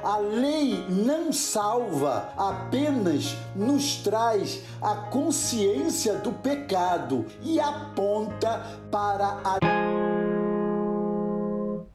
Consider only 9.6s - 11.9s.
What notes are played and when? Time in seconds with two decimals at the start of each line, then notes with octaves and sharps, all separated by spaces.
9.62 F3 G#3 G#5